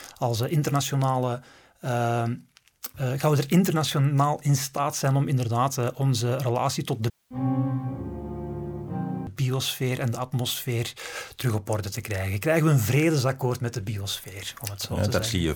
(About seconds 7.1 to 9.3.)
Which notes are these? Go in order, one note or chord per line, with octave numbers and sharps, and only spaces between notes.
B1 C3 C4 C#4
D2 G#2 F3
F#2 B2 D#3 F#3 C4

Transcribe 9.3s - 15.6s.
biosfeer en de atmosfeer terug op orde te krijgen? Krijgen we een vredesakkoord met de biosfeer, om het zo ja, te daar zie je